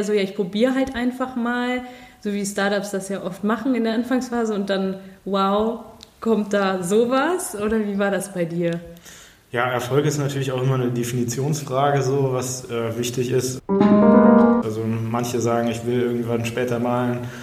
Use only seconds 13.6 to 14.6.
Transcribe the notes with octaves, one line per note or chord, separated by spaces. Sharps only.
G3
G#3
G#3
A#3
B3
A#3